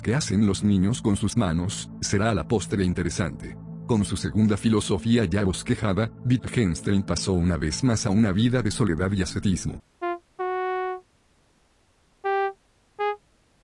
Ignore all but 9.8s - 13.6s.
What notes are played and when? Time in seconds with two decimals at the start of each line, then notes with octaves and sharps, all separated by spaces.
10.02 F4
10.40 F#4
12.25 G4
12.99 G#4